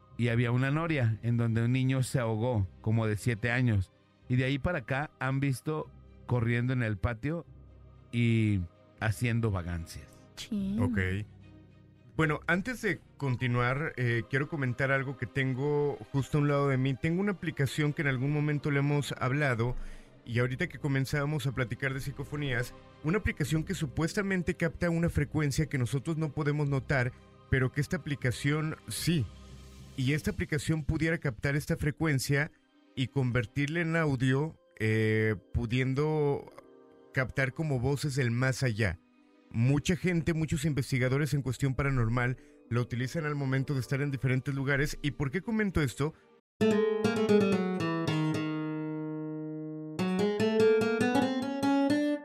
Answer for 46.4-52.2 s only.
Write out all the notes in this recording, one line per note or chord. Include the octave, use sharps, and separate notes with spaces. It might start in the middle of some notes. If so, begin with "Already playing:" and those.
A3
G#3
A#3
A3
G#3
G3
F#3
E3
D#3
D#3
F#3
G#3
A3
A#3
A#3
B3
C#4
C4
C#4
C#4
D4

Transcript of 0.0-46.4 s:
y había una noria en donde un niño se ahogó, como de 7 años. Y de ahí para acá han visto corriendo en el patio y haciendo vagancias. Chin. Ok. Bueno, antes de continuar, eh, quiero comentar algo que tengo justo a un lado de mí. Tengo una aplicación que en algún momento le hemos hablado y ahorita que comenzábamos a platicar de psicofonías, una aplicación que supuestamente capta una frecuencia que nosotros no podemos notar, pero que esta aplicación sí. Y esta aplicación pudiera captar esta frecuencia y convertirla en audio, eh, pudiendo captar como voces del más allá. Mucha gente, muchos investigadores en cuestión paranormal lo utilizan al momento de estar en diferentes lugares. ¿Y por qué comento esto?